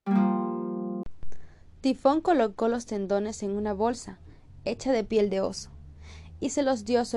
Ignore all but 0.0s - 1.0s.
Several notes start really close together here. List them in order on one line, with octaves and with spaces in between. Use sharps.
G3 A#3 F3